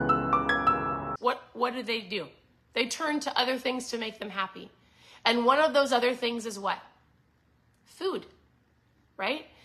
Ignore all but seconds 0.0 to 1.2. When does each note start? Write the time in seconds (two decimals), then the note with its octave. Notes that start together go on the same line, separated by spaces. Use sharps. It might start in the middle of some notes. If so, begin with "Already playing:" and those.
Already playing: C#2 C#3 E3 B3 F#6
0.09 E6
0.33 D6
0.49 G#6
0.67 E6